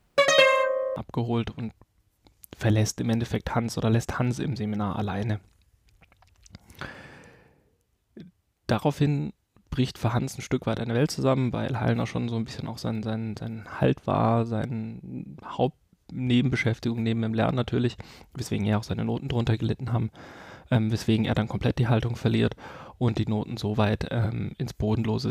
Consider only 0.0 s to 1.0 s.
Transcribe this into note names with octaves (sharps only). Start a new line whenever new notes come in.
C#5
D#5
C5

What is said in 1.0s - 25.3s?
abgeholt und verlässt im Endeffekt Hans oder lässt Hans im Seminar alleine. Daraufhin bricht für Hans ein Stück weit eine Welt zusammen, weil Heilner schon so ein bisschen auch sein, sein, sein Halt war, sein Haupt Nebenbeschäftigung neben dem Lernen natürlich, weswegen ja auch seine Noten drunter gelitten haben. ähm, weswegen er dann komplett die Haltung verliert und die Noten so weit ähm, ins Bodenlose